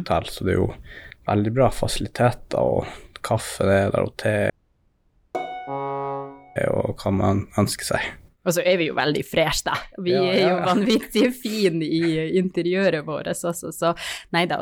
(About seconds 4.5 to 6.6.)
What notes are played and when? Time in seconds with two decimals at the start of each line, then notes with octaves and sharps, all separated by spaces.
5.35 F#5
5.68 C#3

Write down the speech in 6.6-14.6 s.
og hva man ønsker seg. Og så er vi jo veldig fresh, da. Vi Ja, er ja, jo vanvittig fine i interiøret vårt også, så nei da.